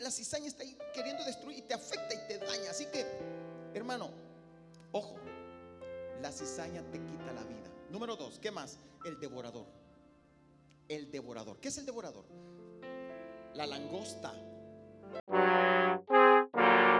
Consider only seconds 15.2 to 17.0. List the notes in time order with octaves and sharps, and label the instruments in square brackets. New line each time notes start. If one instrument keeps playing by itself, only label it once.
[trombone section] G2 F#3
C4 G#4
A#2 D3 F#3 G3 A#3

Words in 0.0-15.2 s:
la cizaña está ahí queriendo destruir y te afecta y te daña. Así que, hermano, ojo, la cizaña te quita la vida. Número dos, ¿qué más? El devorador. El devorador. ¿Qué es el devorador? La langosta.